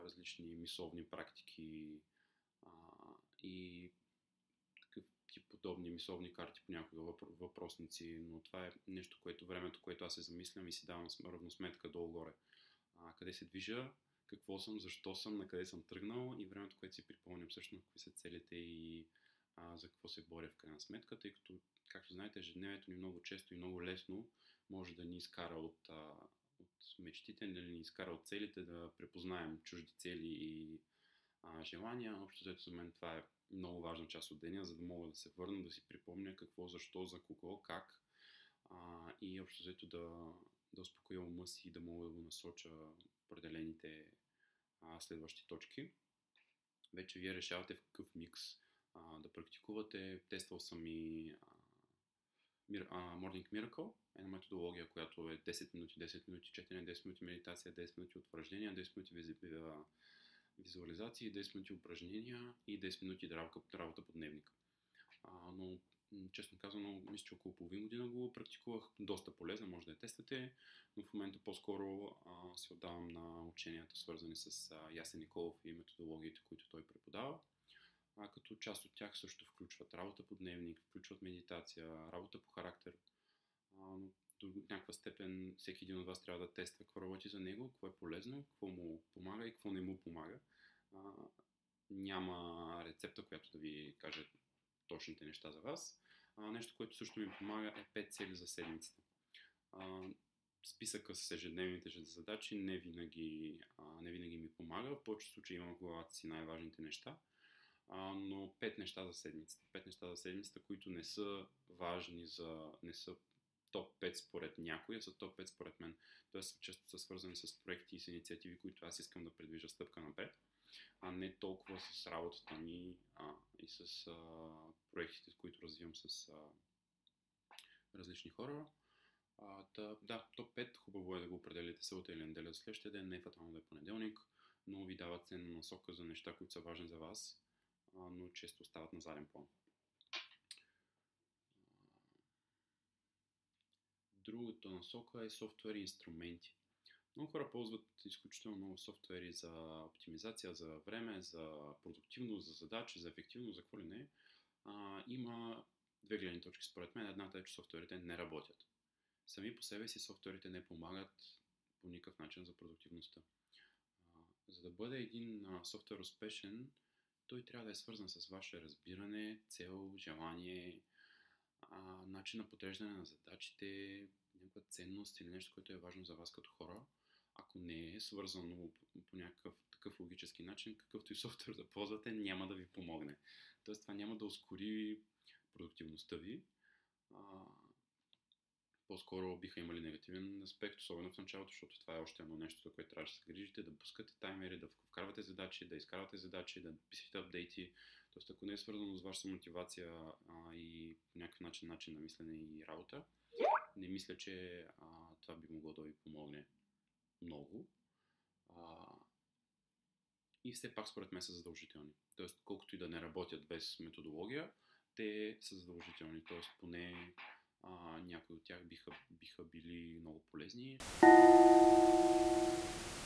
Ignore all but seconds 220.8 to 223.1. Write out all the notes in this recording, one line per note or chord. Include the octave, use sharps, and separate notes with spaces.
E4 F4 D#5 F#5 A5 A#6